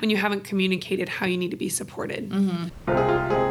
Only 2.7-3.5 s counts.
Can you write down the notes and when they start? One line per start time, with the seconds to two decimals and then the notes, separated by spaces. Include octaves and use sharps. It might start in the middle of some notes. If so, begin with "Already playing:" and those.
2.87 C2 C3 G#3 C4 F4
2.97 G#4
3.09 F4
3.30 C3 G#3 C4 G#4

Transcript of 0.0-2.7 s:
when you haven't communicated how you need to be supported.